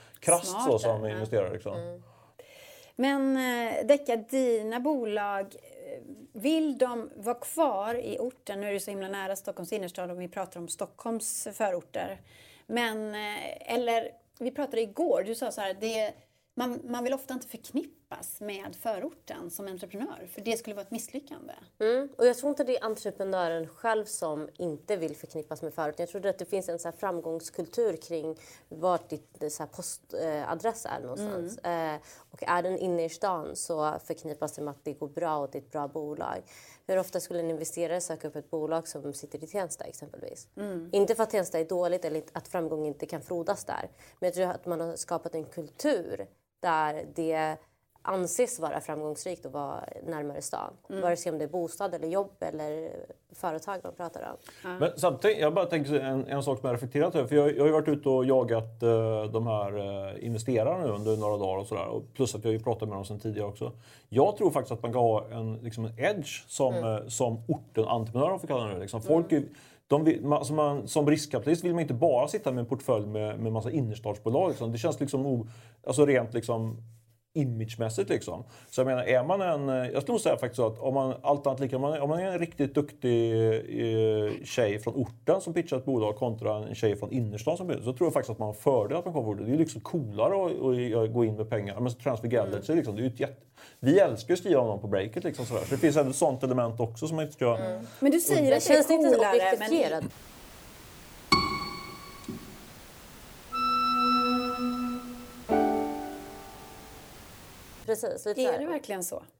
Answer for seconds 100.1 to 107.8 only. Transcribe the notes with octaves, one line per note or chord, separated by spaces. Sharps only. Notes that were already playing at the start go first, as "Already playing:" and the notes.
C#6
B3 E6
A3 D4 G4 F#5